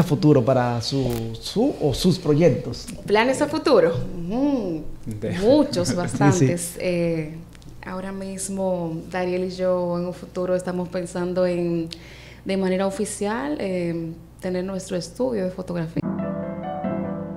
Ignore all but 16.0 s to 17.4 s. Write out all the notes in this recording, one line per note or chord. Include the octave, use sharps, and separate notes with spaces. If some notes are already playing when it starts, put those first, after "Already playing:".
G1 F#2 E3
E5
B4 D5
C5 E5
D5 F#5
F#5
G1 F#2 E3 C5 E5
B4 D5